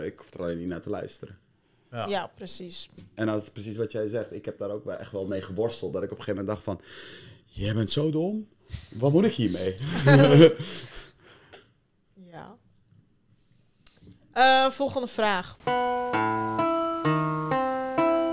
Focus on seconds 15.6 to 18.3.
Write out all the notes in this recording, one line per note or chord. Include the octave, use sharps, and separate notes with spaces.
B3
A2
E4
D#3
C4
E4